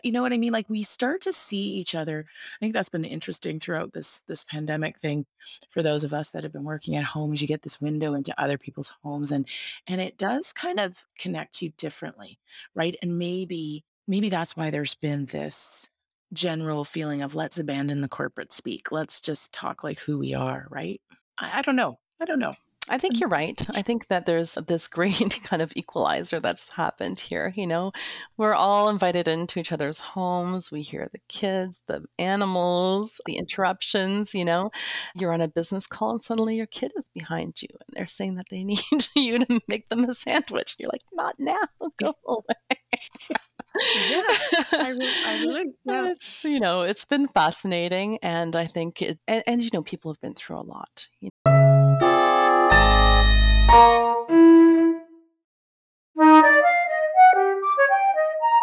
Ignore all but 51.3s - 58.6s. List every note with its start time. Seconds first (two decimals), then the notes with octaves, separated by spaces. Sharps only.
51.46 C#3 E5
52.01 C4 F4 G#4 A4 D5
52.71 G#1 D#5 A5
53.69 A#3 A#5 C#6
54.30 E4
56.17 D#4
56.43 D5
56.62 F5
56.87 D#5
57.15 F#5
57.34 G4
57.61 D6
57.76 C#5
57.90 G5
58.15 D#5
58.41 A#5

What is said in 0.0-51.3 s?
You know what I mean? Like we start to see each other. I think that's been interesting throughout this this pandemic thing for those of us that have been working at home is you get this window into other people's homes and and it does kind of connect you differently, right? And maybe maybe that's why there's been this general feeling of let's abandon the corporate speak. Let's just talk like who we are, right? I, I don't know. I don't know. I think you're right. I think that there's this great kind of equalizer that's happened here. You know, we're all invited into each other's homes. We hear the kids, the animals, the interruptions. You know, you're on a business call and suddenly your kid is behind you and they're saying that they need you to make them a sandwich. You're like, not now, go away. Yeah, I, re- I really, yeah. It's, you know, it's been fascinating. And I think it, and, and, you know, people have been through a lot, you